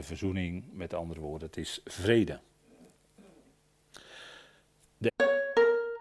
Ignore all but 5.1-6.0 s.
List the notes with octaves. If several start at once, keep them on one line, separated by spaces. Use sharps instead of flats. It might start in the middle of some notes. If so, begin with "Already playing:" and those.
C#5
A#4